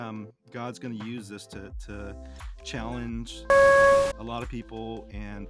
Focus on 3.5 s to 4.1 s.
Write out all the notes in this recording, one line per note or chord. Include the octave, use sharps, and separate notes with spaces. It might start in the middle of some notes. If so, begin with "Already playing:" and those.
Already playing: C#5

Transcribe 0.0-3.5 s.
um, God's going to use this to, to challenge